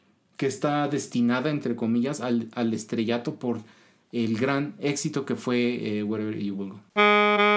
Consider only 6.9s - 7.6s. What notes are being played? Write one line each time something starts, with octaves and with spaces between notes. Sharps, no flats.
G#3
G#3